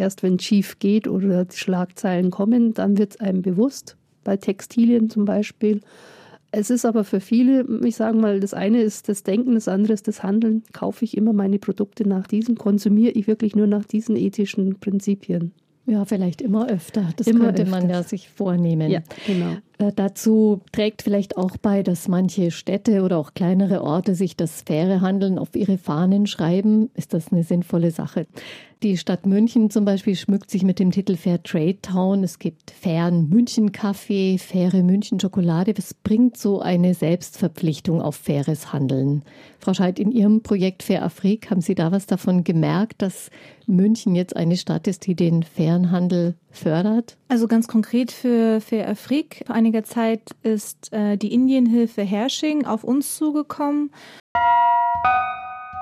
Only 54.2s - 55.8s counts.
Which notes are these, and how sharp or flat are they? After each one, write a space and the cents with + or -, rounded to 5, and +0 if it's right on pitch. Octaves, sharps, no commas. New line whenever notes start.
F5 +0 A#5 +45
F#5 +20 D#6 +0